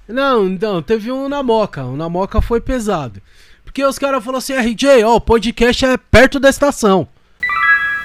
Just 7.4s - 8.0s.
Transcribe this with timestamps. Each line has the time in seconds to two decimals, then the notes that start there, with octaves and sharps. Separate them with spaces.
7.43 B6
7.49 D6
7.56 E6
7.63 G#6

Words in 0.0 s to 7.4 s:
Não, então, teve um na moca. O na moca foi pesado. Porque os caras falaram assim, RJ, ó, o podcast é perto da estação.